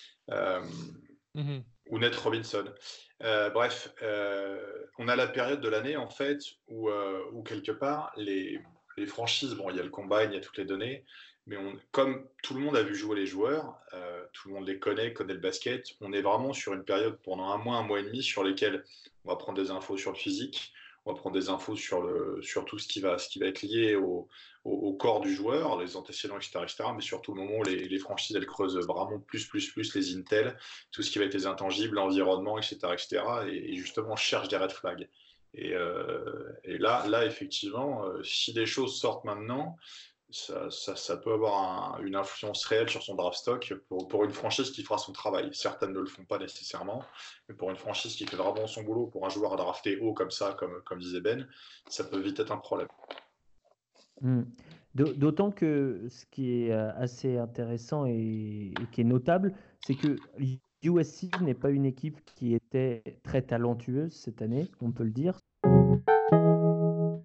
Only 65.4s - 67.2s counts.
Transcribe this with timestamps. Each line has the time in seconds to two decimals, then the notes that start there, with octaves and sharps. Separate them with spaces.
65.64 E2 C3 F#3 G#4
66.08 A4 F#5 G5
66.32 E3 G#4 D#5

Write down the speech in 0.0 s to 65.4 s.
euh, mm -hmm. ou Ned Robinson. Euh, bref, euh, on a la période de l'année en fait où, euh, où quelque part les, les franchises, bon, il y a le combine, il y a toutes les données, mais on, comme tout le monde a vu jouer les joueurs, euh, tout le monde les connaît, connaît le basket, on est vraiment sur une période pendant un mois, un mois et demi sur lesquels on va prendre des infos sur le physique, on va prendre des infos sur, le, sur tout ce qui, va, ce qui va être lié au, au, corps du joueur, les antécédents, etc., etc., mais surtout le moment où les, les franchises, elles creusent vraiment plus, plus, plus les intels, tout ce qui va être les intangibles, l'environnement, etc., etc., et, et justement, on cherche des red flags. Et, euh, et là, là, effectivement, euh, si des choses sortent maintenant, ça, peut avoir un, une influence réelle sur son draft stock pour, pour, une franchise qui fera son travail. Certaines ne le font pas nécessairement, mais pour une franchise qui fait vraiment son boulot, pour un joueur à drafter haut comme ça, comme, comme disait Ben, ça peut vite être un problème. Mmh. D'autant que ce qui est assez intéressant et qui est notable, c'est que USC n'est pas une équipe qui était très talentueuse cette année, on peut le dire,